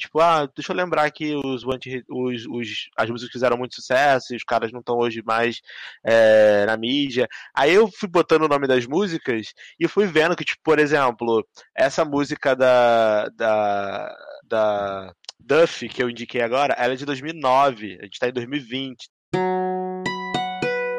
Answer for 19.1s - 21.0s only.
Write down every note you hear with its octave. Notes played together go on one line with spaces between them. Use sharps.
F#3
B5
F#5
B4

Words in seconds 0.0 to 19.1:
Tipo, ah, deixa eu lembrar que os, os, os as músicas fizeram muito sucesso e os caras não estão hoje mais é, na mídia. Aí eu fui botando o nome das músicas e fui vendo que, tipo, por exemplo, essa música da. da. da Duff, que eu indiquei agora, ela é de 2009. A gente tá em 2020,